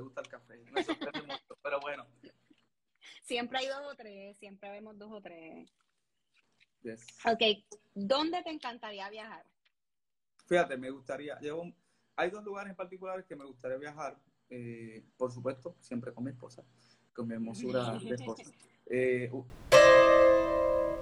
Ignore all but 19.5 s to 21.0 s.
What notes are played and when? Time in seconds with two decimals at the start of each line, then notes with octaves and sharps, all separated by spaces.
19.72 E4 C5 D5 D#5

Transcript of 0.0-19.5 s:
gusta el café. Me sorprende mucho, pero bueno. Siempre hay dos o tres, siempre vemos dos o tres. Yes. Ok, ¿dónde te encantaría viajar? Fíjate, me gustaría, llevo, hay dos lugares en particulares que me gustaría viajar. Eh, por supuesto, siempre con mi esposa, con mi hermosura de esposa. Eh,